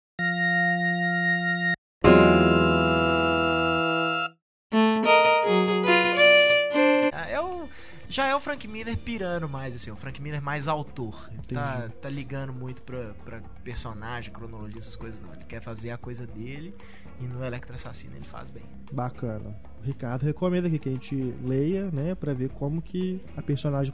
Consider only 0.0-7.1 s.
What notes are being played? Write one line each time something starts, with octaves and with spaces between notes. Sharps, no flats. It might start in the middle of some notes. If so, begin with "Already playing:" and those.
F3 F5 A#6
E2 E3 F#3 G#3 C4 F4 F5 E6
A3
A#4 D#5
F#3 G#4
F4 B4
D5
D4 C5